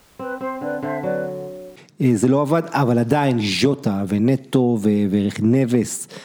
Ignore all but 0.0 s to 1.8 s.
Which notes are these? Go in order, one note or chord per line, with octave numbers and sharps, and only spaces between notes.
C4 B4
C4 C5
D3 B4 D5
D3 C5 E5
F#3 B4 D5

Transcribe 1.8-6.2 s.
זה לא עבד, אבל עדיין ז'וטה ונטו ונבס